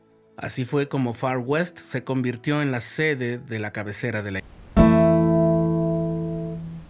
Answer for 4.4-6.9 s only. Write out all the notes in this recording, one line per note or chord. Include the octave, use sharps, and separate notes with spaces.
F2 E3 A3 E4